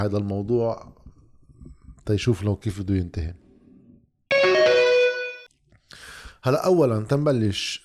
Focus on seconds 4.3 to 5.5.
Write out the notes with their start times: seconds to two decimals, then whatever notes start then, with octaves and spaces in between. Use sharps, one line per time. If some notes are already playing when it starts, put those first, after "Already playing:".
4.32 C#5
4.43 F#4
4.55 D#5
4.66 B4